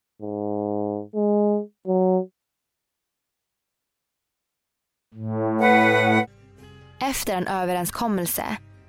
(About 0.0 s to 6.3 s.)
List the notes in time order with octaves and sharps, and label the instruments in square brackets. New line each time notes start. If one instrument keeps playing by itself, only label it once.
[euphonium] G#2
G#3
F#3
[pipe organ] A2
[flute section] B4 F#5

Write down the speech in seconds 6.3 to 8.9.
Efter en överenskommelse